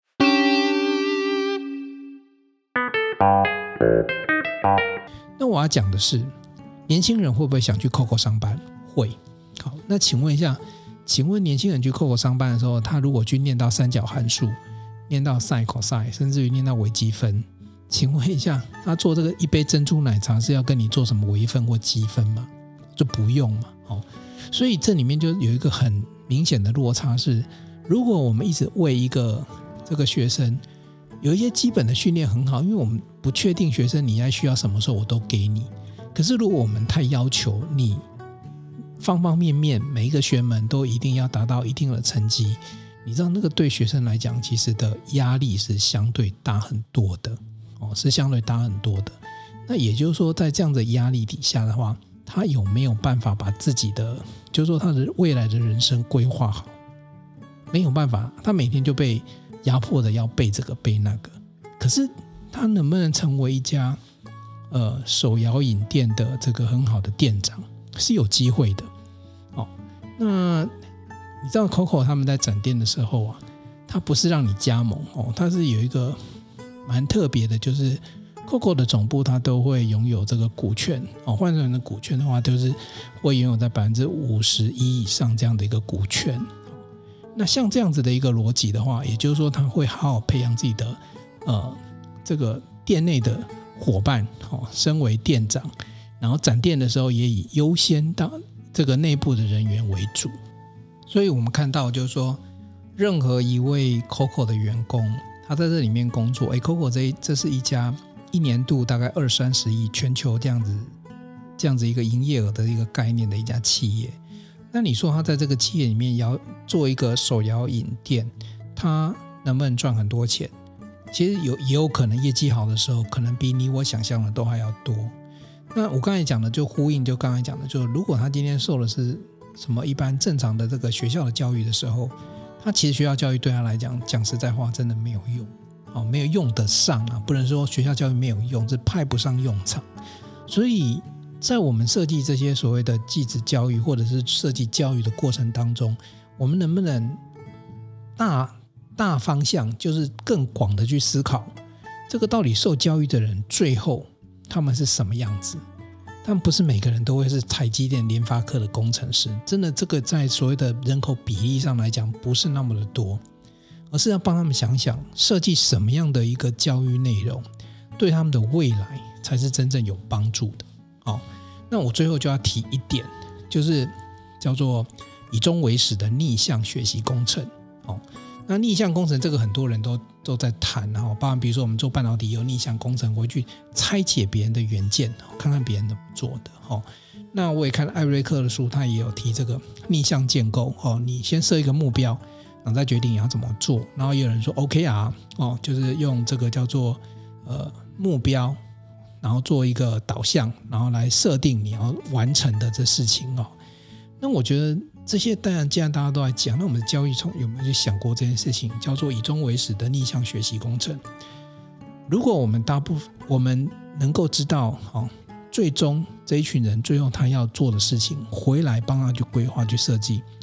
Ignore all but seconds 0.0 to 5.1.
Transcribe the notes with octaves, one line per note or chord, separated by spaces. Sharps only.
C#4 D4 G4 E7
B3
A4
G2
G#4
A1
C5
D#4
E5
G2
A#4